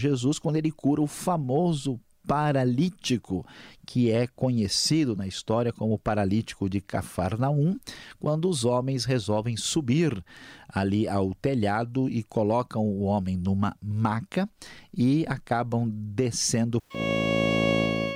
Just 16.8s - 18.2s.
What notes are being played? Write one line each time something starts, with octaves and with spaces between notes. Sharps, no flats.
A1 C#5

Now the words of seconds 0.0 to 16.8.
Jesus quando ele cura o famoso paralítico, que é conhecido na história como paralítico de Cafarnaum, quando os homens resolvem subir ali ao telhado e colocam o homem numa maca e acabam descendo